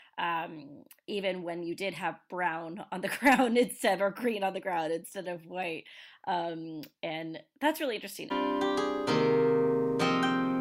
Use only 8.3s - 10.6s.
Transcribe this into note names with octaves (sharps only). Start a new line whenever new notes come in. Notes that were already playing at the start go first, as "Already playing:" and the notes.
Already playing: G3 C4 D4 F4
G4
G#4
C3 D#3 A#3 A#4
F3 C4 F4 D#5
G5